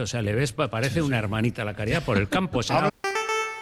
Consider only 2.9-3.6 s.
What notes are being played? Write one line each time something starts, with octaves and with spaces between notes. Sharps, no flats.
G4
A4
A4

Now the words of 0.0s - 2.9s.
O sea, le ves, pa- parece una hermanita la caridad por el campo, se Habla